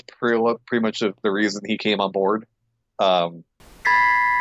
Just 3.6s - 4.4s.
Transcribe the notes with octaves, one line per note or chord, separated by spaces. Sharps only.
B5 G#6 A6 B6 C7